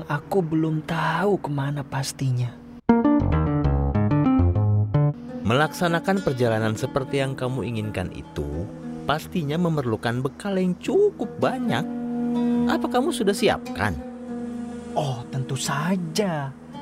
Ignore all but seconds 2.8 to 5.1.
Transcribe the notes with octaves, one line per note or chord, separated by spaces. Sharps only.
A#3
D4
F#1
D#2
D3
C#2
G#2
D3
C4
F2
G#2
D3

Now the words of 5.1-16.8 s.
Melaksanakan perjalanan seperti yang kamu inginkan itu pastinya memerlukan bekal yang cukup banyak. Apa kamu sudah siapkan? Oh, tentu saja.